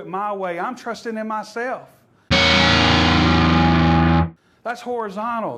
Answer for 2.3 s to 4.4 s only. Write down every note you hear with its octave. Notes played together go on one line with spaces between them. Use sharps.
E2 C#5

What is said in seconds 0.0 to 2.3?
it my way, I'm trusting in myself.